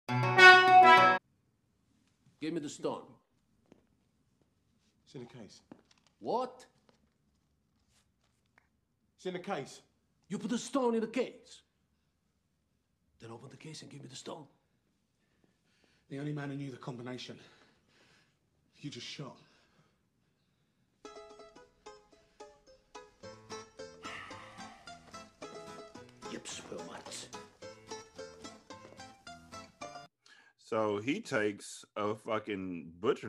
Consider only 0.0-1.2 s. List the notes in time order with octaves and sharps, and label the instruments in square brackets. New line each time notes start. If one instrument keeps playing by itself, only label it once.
[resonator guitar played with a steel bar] B2
F#3
[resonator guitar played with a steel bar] F#3 [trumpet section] F#4
[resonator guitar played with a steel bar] F#4
F#4
[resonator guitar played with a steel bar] B3 [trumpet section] E4
[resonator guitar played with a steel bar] F#3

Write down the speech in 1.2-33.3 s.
Give me the stone. It's in the case. What? It's in the case. You put the stone in the case. Then open the case and give me the stone. The only man who knew the combination. You just shot. Yips, well, so he takes a fucking butcher